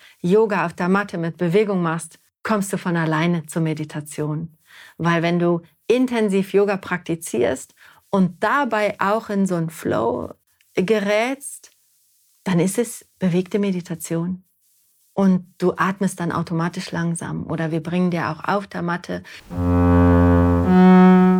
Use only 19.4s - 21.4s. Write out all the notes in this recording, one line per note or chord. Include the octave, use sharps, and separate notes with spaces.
F2
F#3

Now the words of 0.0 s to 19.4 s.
Yoga auf der Matte mit Bewegung machst, kommst du von alleine zur Meditation. Weil wenn du intensiv Yoga praktizierst und dabei auch in so einen Flow gerätst, dann ist es bewegte Meditation. Und du atmest dann automatisch langsam. Oder wir bringen dir auch auf der Matte